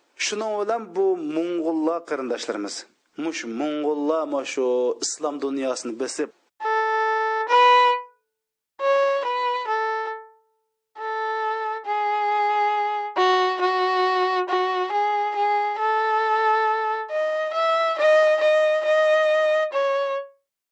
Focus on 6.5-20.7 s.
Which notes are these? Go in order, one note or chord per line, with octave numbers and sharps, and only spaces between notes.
A4
B4
C#5
B4
A4
A4
G#4
F#4
F#4
F#4
G#4
G#4
A4
D#5
E5
D#5
D#5
D#5
C#5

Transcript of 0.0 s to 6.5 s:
Shuning bilan bu mo'ng'ullar qarindoshlarimiz mush mo'ng'ullar mana shu islom dunyosini besib